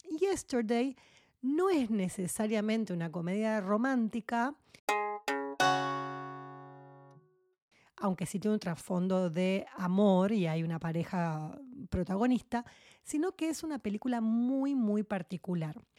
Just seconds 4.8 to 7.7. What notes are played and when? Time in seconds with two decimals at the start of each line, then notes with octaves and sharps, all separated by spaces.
4.89 G#3
5.28 C#3
5.60 C#3 C#4 F#4 F#5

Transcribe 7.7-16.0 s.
aunque sí tiene un trasfondo de amor y hay una pareja protagonista, sino que es una película muy, muy particular.